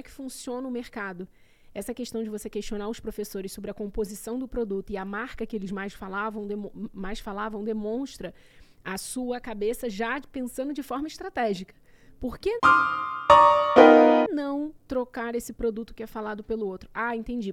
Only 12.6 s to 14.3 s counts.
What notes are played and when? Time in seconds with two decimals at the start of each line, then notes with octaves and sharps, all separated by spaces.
12.63 C6 D6 D#6 F6
13.30 D5 A#5 C#6 D#6
13.76 B3 D#4 F4 A#4 B4 G5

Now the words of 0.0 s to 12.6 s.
que funciona o mercado. Essa questão de você questionar os professores sobre a composição do produto e a marca que eles mais falavam, mais falavam demonstra a sua cabeça já pensando de forma estratégica. Por que